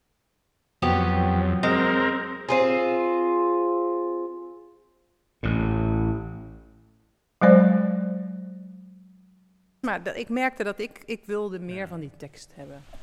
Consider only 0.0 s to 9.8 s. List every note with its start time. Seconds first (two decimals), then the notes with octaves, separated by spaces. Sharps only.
0.82 F2 F#3 B3 G4 C#5
1.63 G#3 C4 A#4
2.49 C4 F4 G#4
5.43 A1 A2
7.41 F#3 G#3 C5 D5